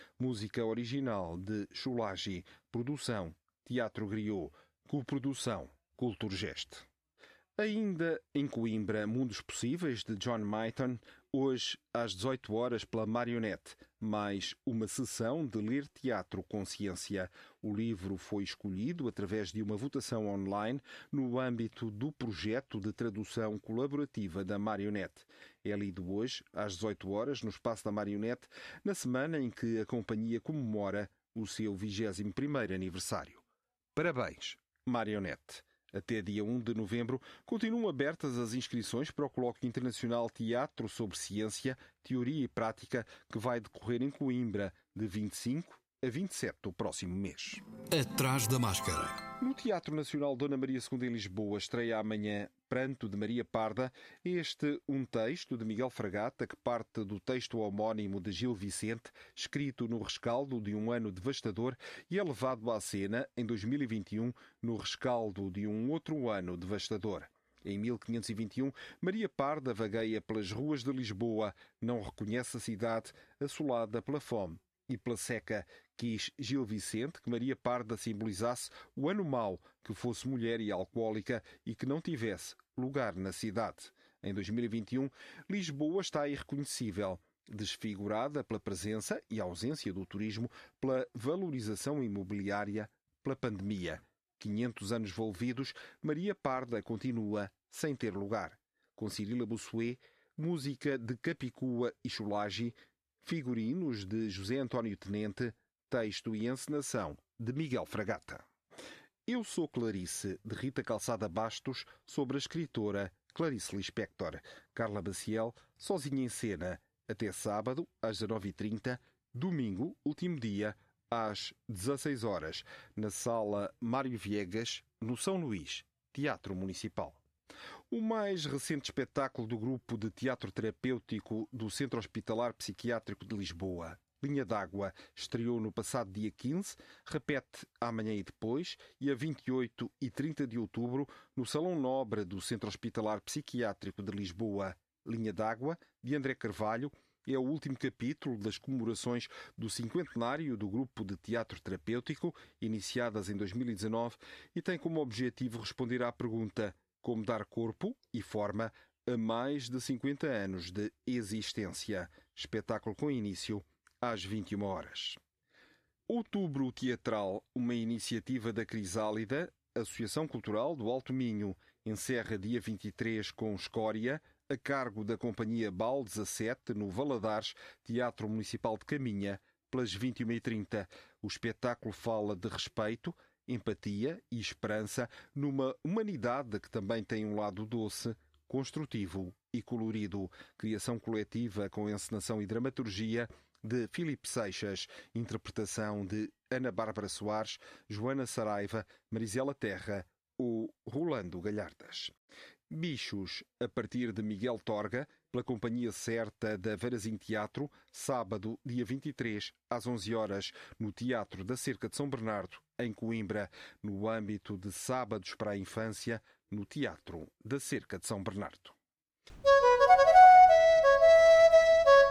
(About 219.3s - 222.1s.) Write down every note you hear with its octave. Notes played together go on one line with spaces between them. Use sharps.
C#5
B4
C#5
F#5
C#5
E5
F#5
E5
C#5
E5
E5
C#5